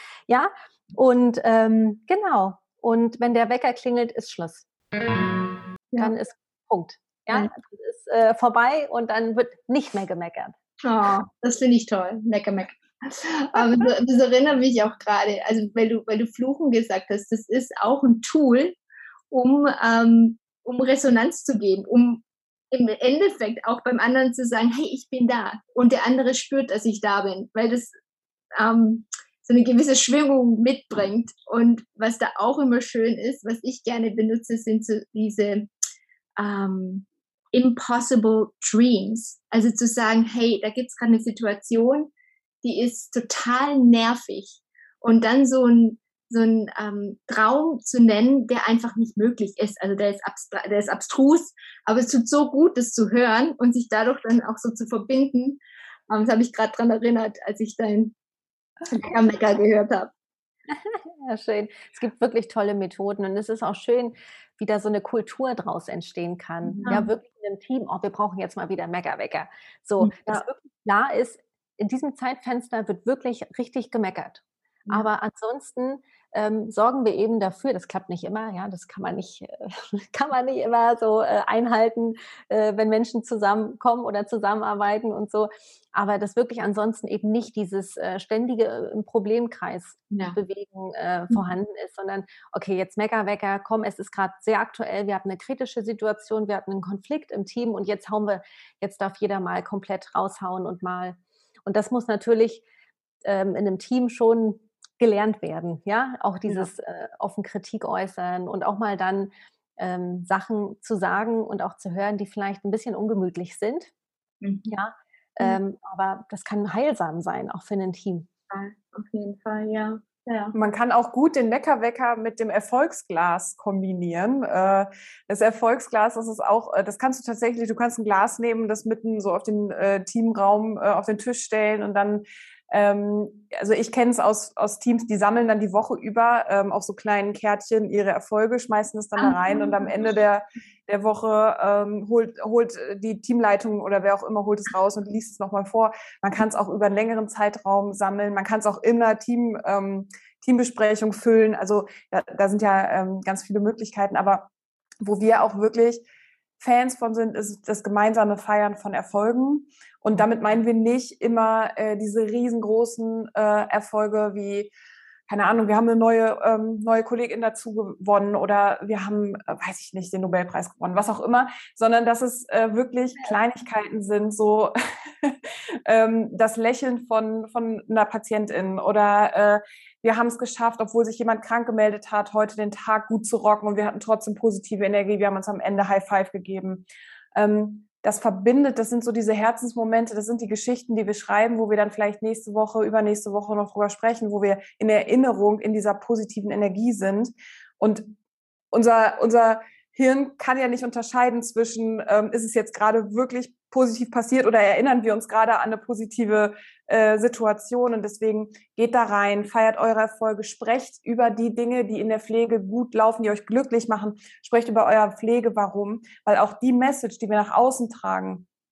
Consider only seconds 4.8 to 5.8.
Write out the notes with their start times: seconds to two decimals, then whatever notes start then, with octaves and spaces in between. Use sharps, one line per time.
4.93 G#3
5.00 A#3
5.08 A2
5.15 F#3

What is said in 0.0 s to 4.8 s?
Ja. Und ähm, genau. Und wenn der Wecker klingelt, ist Schluss.